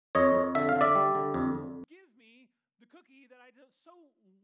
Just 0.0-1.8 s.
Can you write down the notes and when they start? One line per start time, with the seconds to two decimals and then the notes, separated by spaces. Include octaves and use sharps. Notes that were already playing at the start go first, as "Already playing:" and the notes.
0.15 F2 C#5 D#5
0.35 F2
0.55 D3 E5
0.69 F5
0.76 D3
0.81 D5 E5
0.95 G3
1.15 D3
1.34 F2
1.55 F2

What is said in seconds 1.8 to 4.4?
give me the cookie that I so,